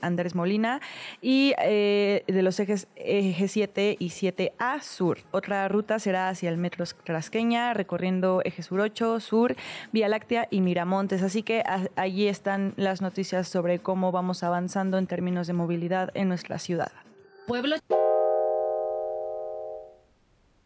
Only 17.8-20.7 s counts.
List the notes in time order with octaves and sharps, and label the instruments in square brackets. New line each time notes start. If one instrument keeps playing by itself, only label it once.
[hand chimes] F#4 A4 C5 D#5 F#5 G5